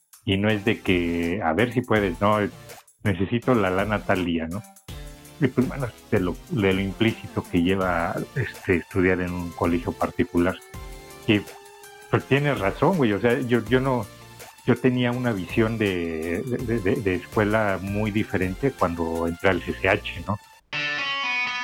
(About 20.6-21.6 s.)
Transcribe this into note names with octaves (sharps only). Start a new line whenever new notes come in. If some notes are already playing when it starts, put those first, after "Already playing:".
D3
C#4
B3
B3